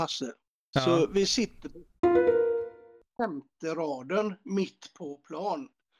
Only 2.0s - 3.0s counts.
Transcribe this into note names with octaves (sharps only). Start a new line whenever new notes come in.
F4
B4
A#4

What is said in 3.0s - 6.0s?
femte raden mitt på plan.